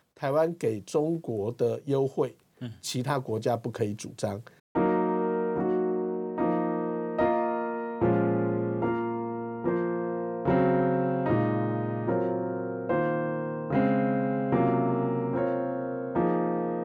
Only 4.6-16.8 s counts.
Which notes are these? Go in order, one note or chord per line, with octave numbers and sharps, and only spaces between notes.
F#3 A#3 D#4 A#4
F#3 A#3 D#4 F#4
F3 A#3 D#4
A#3 F4 A#4 D#5
A#2 F3 G#3 C#4 F4
A#3 F4 A#4 F5
F3 A#3 F4 C5
C#3 F#3 C4
A#2 G#3 D#4
F#3 C4 F4 A#4 C#5
D#3 A#3 F4 C5
C#3 G#3 C4
C3 F#3 A#3 C#4 F4
C4 F4 A#4 C#5
F3 A#3 D#4 G#4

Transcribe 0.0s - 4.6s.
台湾给中国的优惠，其他国家不可以主张；